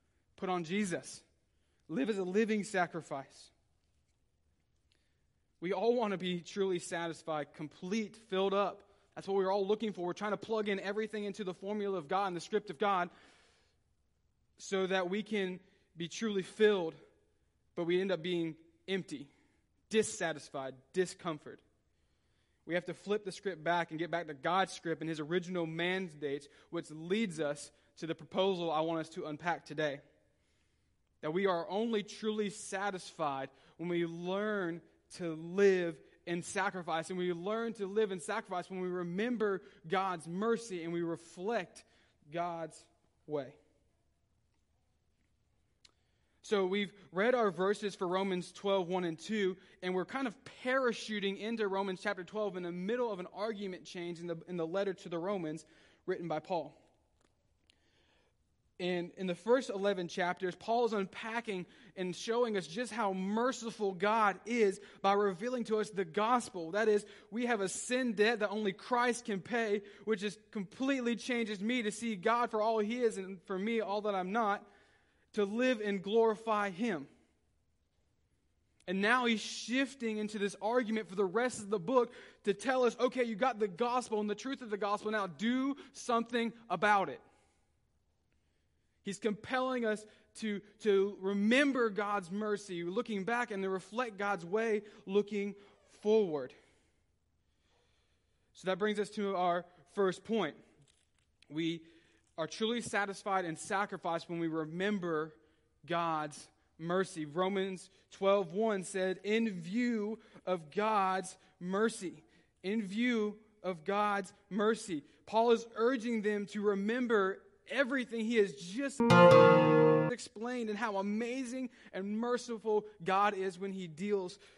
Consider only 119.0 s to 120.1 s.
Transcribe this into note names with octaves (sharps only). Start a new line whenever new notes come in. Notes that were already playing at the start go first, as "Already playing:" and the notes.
Already playing: A#3
F3
D#3